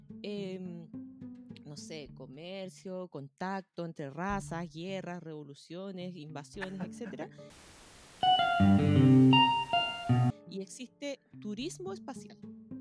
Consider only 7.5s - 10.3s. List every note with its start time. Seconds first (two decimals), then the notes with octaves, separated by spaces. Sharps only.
8.23 F#5
8.39 F5
8.60 G2
8.79 D3
8.96 C3
9.33 A#5
9.73 F5
10.09 B2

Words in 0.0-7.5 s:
em, no sé, comercio, contacto entre razas, guerras, revoluciones, invasiones, etc.